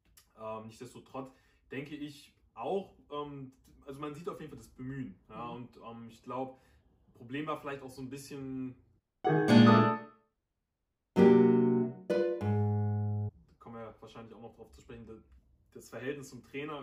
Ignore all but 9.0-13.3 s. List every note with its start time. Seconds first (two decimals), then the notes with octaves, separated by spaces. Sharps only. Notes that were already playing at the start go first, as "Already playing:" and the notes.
9.24 D#3 G#4 F#5
9.48 A#2 G#3 D4
9.67 A3 D#6
11.16 C3 F#3 A#3 D4 G4
12.10 F4 B4 D5
12.41 G#2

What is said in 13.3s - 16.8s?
da kommen wir wahrscheinlich auch noch drauf zu sprechen, das Verhältnis zum Trainer.